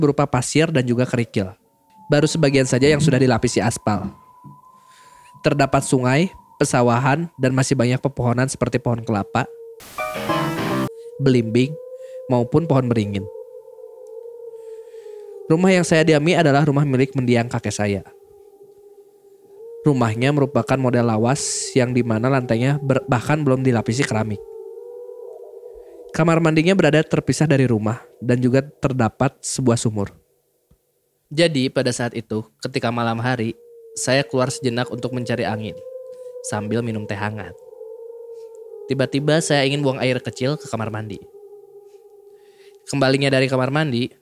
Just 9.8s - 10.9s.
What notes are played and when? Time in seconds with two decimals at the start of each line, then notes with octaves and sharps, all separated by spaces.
9.98 D#5 F#5 D6
10.16 G#3 A#4 C#5
10.29 D2 E3 D#4 E4 D5 G#5 C6
10.58 A#2 D#3 G#3 E4 G4
10.71 C3 G3